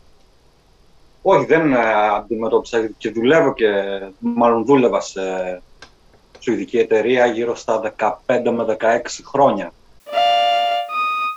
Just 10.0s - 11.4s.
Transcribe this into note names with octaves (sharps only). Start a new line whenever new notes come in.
D5 F5
D#6